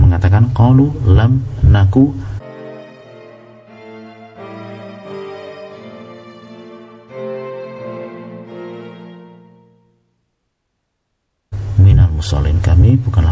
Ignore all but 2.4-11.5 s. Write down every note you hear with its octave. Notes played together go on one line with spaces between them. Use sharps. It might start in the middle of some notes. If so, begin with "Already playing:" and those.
Already playing: C3 D#3 A3 D#5
A#2 A3
A2 A3 F5
A2 G3 D#5
G2 D3 G3 D#5
A#2 F3 A3 D5
A#2 A3
C3 F3 A3 C5
A#2 F3 A3
A#2 F3 A3 A#4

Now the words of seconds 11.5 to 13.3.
minal musallin. Kami bukanlah